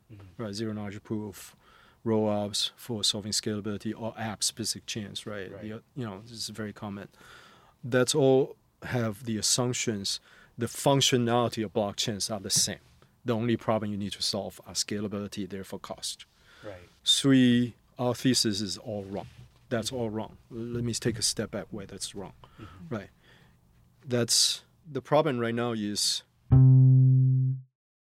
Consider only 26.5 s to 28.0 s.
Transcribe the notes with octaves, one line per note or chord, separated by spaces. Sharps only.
C3